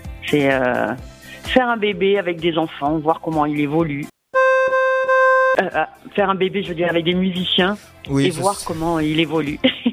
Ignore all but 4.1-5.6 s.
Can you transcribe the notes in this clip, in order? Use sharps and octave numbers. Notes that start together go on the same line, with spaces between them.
C5
C5
C5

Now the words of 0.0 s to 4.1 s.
C'est... Euh, faire un bébé avec des enfants, voir comment il évolue.